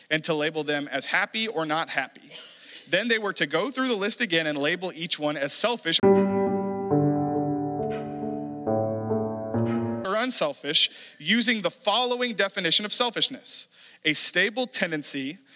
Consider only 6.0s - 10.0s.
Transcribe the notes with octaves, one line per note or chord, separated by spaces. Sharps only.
G3
G3
D3
D3
A3
A3
A2
A3
A#2